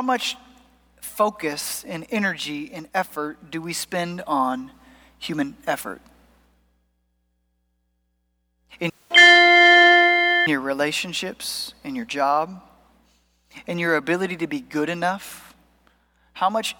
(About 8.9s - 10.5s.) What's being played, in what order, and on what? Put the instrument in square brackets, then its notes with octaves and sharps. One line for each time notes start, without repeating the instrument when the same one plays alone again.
[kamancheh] F4 [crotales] A6 C7 G7